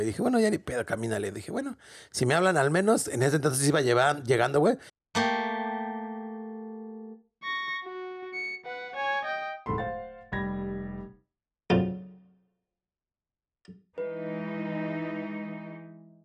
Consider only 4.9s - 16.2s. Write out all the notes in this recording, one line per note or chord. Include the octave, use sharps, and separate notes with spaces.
A3 A#3 G4
C#6 A#6
F#4
C#7
B4 F#5
C#5 G#5
D#5 G5
D1 G#2 A4 B5 C6
C5 F5 F#5 A6
F1 G3 B5 G#6 A#6
D2 C#3 F#3 C4 D#4 F4
E3 G#3 D#4 B4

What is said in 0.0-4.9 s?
Dije, bueno, ya ni pedo, camínale. Dije, bueno, si me hablan al menos, en ese entonces iba llegando, güey.